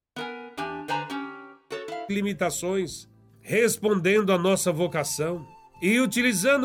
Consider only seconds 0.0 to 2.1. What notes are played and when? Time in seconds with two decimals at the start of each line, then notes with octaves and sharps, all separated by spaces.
0.16 B3 A#4 G#5
0.57 E2 D4 G4 G#5
0.88 D3 B4 C5 G#5 A#5
1.10 C#4 G4
1.70 F#4 A4 C#5
1.88 E4 F5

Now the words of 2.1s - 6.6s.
limitações, respondendo à nossa vocação e utilizando